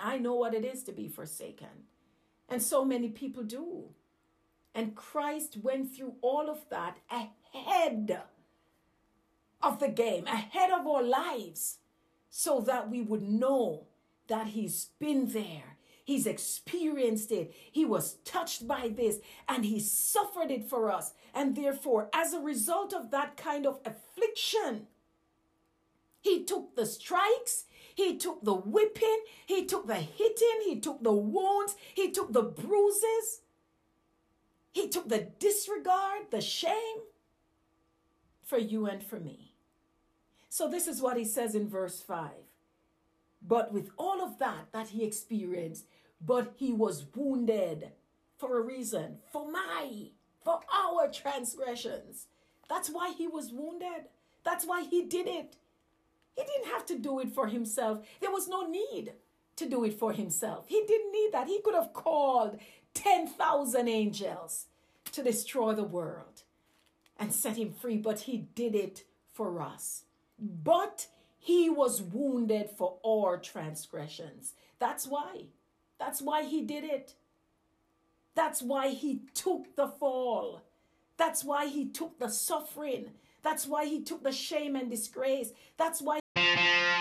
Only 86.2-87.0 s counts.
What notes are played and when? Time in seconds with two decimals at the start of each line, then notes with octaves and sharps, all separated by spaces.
86.36 F3
86.57 F3